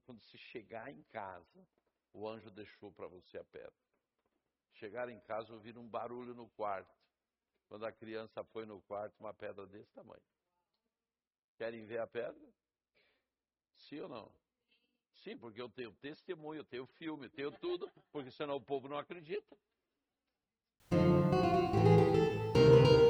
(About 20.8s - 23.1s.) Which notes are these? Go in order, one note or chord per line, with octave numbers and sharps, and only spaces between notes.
F#2 D3 F3 D#4
F#4
F4
F#4
A2 E3 G4
G#4
G4
A4
D2 C3 D#3 A#4
B4
A#4